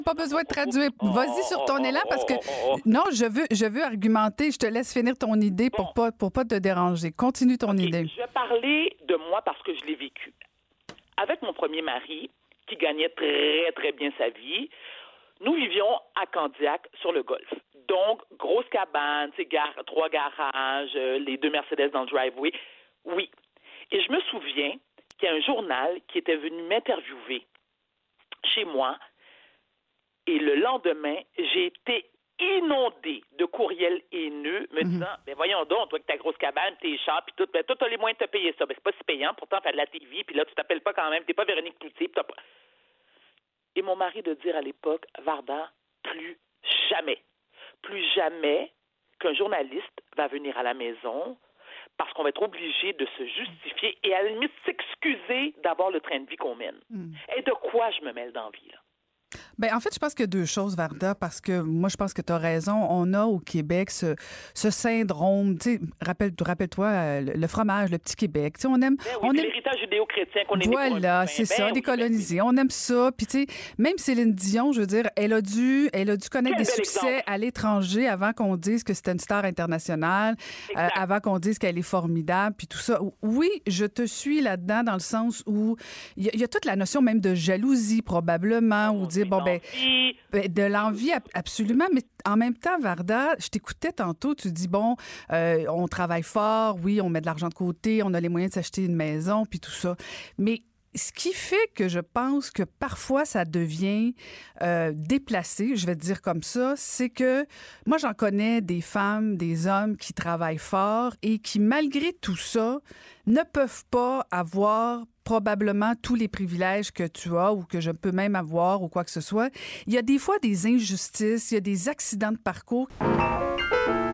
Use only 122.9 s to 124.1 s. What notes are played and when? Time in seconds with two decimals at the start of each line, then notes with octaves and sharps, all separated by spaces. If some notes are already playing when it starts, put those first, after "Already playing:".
123.01 G#2 D3 F3 G#3 A#3
123.17 D1 A#1 A#5 D6 E7
123.36 C#4 F4
123.58 F6 G6 C7 F7
123.71 A4 B4
123.87 A#2 E4 A4